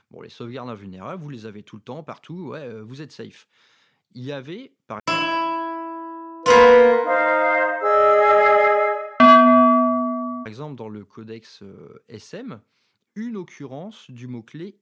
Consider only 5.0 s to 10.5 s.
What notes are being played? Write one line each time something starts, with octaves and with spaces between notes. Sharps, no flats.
E4
A#3 B3 F4 B4
D#4 C5 F5
G#4 D5 D#5 E6
B3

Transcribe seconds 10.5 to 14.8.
exemple, dans le codex euh, SM, une occurrence du mot-clé